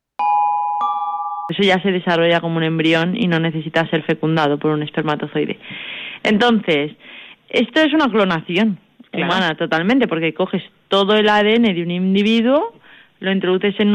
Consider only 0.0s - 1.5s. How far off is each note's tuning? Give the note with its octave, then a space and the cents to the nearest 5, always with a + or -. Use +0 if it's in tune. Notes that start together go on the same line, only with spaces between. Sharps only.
G#5 +0 B5 +0
G#5 -35 D6 +0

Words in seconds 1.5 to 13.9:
eso ya se desarrolla como un embrión y no necesita ser fecundado por un espermatozoide. Entonces, esto es una clonación Claro. humana totalmente, porque coges todo el ADN de un individuo, lo introduces en